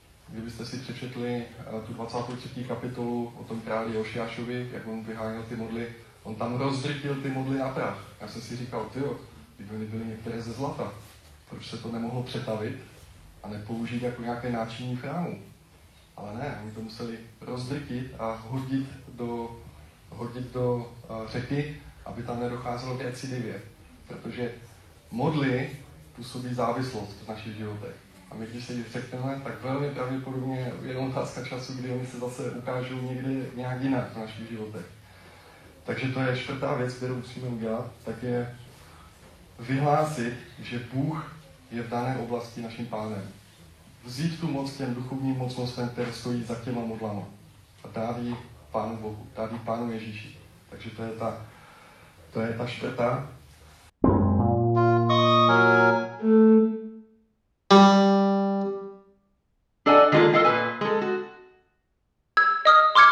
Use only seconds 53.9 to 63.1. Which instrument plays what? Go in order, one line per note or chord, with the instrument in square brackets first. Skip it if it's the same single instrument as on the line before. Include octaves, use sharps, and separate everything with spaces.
[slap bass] F#2 G#3 C4
A#2
[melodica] F4
D#5 C#6 D#6
F#3 A#4 G#5
[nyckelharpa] A3
[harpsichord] G3
[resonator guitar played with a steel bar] D4 A4 D5 D#5 F#5 G#5
D#3 G#3 A#3 F4 G#4 A4
F4 A4 A#4 D#5 F5 G5
A#2 B4 G#5
G#3 A4
F#4
[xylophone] E6 G#6
D#5 D#6 F6
C6 D6 F6 G#6 C#7